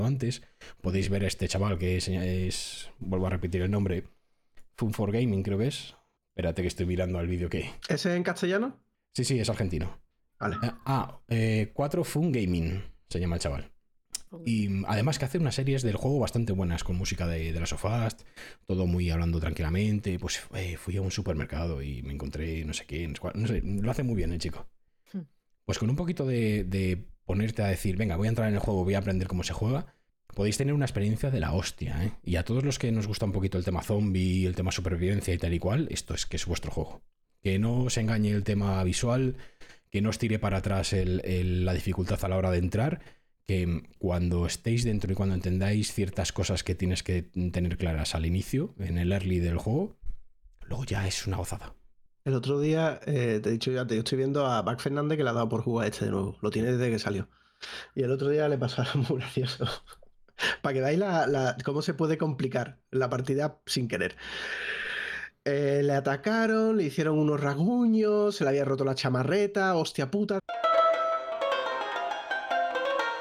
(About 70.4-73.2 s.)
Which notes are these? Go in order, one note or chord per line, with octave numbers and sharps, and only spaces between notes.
A#3 F5
E5
G3 C#5
E5
C3 E5
C3
A#3
C#5
C3 C5
A#4
C4
G#4
G3 F5
C3 G#5
C3 G5
C4 F5
E3 C5
C#5
C4
A#4